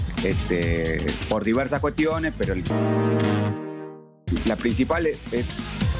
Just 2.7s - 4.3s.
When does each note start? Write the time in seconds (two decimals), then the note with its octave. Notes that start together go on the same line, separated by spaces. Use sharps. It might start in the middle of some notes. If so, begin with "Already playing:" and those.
Already playing: A2 D#3 G3 A#3 D#4 G4
3.20 G2
3.24 G#2